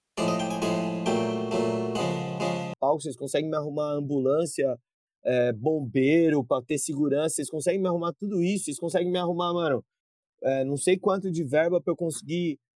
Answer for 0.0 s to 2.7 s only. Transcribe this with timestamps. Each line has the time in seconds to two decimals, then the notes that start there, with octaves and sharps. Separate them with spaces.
0.18 A2 F3 G#3 D5
0.28 D#5
0.40 G5
0.51 G#5
0.62 A2 F3 G#3 G#5
1.06 A#2 F#3 A3 G5
1.51 A#2 F#3 A3
1.95 C#3 F3 G#3 F#5
2.40 C#3 F3 G#3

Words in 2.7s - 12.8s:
palco, vocês conseguem me arrumar ambulância, é, bombeiro, pra ter segurança, vocês conseguem me arrumar tudo isso, vocês conseguem me arrumar, mano, é, não sei quanto de verba para eu conseguir